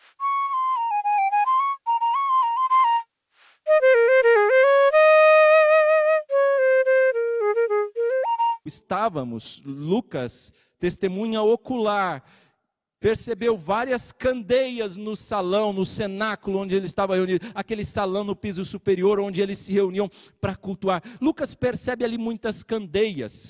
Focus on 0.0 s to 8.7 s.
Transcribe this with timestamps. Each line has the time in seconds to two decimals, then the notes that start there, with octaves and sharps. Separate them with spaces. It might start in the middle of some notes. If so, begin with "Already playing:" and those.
0.21 C#6
0.48 C#6
0.53 C6
0.76 A#5
0.91 G#5
1.04 G#5
1.18 G5
1.31 G#5
1.46 C6
1.60 C#6
1.87 A#5
2.01 A#5
2.15 C#6
2.29 C6
2.43 A#5
2.57 C6
2.70 C6
2.84 A#5
3.67 D#5
3.81 C5
3.94 A#4
4.08 C5
4.23 A#4
4.36 G#4
4.50 C5
4.64 C#5
4.92 D#5
6.31 C#5
6.58 C5
6.85 C5
7.14 A#4
7.41 G#4
7.55 A#4
7.69 G#4
7.96 A#4
8.10 C5
8.24 A#5
8.38 A#5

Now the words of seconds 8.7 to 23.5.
Estávamos, Lucas, testemunha ocular, percebeu várias candeias no salão, no cenáculo onde ele estava reunido, aquele salão no piso superior onde eles se reuniam para cultuar. Lucas percebe ali muitas candeias.